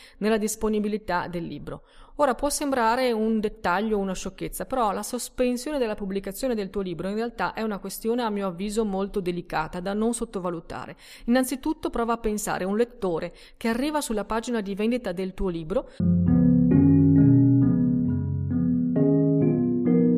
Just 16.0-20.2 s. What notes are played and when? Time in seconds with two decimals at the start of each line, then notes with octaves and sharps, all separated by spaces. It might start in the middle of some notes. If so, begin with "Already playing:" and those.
Already playing: F#2 F3 G#3
16.27 C#2 C#3 F3 B3
16.71 F#2 D#3 G#3 C#4 F#4
17.16 B2 G#3 C#4
17.61 C#2 C#3 F3 G#3 B3
18.06 F#2 C#3 G#3
18.51 F3 G#3 B3
18.96 D#3 G#3 C#4 G#4 D#5
19.40 A#2 F#3 B3 F4
19.85 F3 B3 D#4 A#4